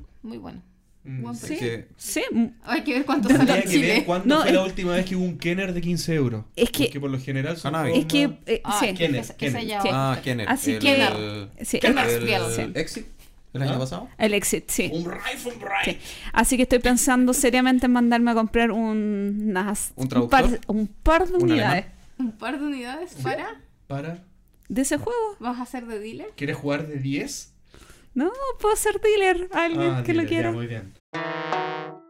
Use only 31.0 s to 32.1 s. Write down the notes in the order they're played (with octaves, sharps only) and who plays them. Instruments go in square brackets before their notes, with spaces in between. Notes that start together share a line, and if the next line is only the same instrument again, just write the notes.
[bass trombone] D#3 [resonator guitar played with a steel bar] E3
[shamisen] F#3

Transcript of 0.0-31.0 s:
muy bueno. Mm, sí. que- Sí. Hay que ver cuánto sale que ver cuándo No, fue es- la última vez que hubo un Kenner de 15 euros. Es que- Porque por lo general son Es que. eh, Ah, sí. Kenner. Ah. Kenner. Así el, que- el- sí. Kenner el Spiel. Exit el ¿Ah? año pasado. El exit, sí. Un rifle, un Sí. rifle. Así que estoy pensando seriamente en mandarme a comprar un, unas- ¿Un par, traductor? un par de ¿Un unidades Un par de unidades para... Para. de ese juego. ¿Vas a ser de dealer? ¿Quieres jugar de 10? No, puedo ser dealer alguien Ah, que dile, lo ya, quiera. muy bien.